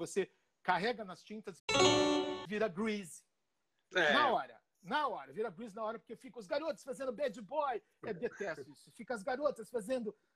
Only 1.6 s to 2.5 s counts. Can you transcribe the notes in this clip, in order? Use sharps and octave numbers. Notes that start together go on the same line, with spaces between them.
A4
C#4
F#4
D4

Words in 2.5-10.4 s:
vira grease. É. Na hora. Na hora. Vira grease na hora, porque fica os garotos fazendo bad boy. Eu detesto isso. Fica as garotas fazendo